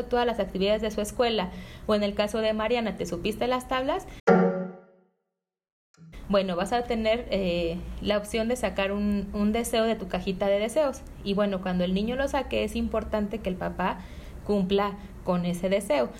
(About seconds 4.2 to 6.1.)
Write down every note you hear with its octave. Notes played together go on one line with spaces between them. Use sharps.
F#3 A3 G4 A#4